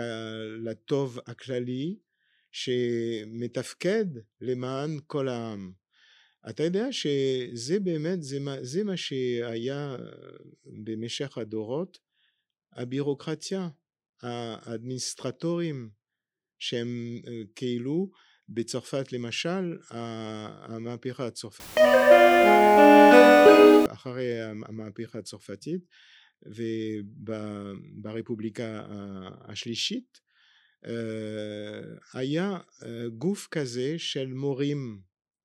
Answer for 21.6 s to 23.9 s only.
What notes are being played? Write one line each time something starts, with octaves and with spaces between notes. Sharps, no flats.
B3 D#5
D5
C5
D5
F4
G#3
D4
B3 B4
D#4 G#4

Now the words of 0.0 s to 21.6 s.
לטוב הכללי, שמתפקד למען כל העם. אתה יודע שזה באמת, זה מה, זה מה שהיה במשך הדורות, הבירוקרטיה, האדמיניסטרטורים, שהם אה, כאילו בצרפת למשל, המהפכה הצרפ...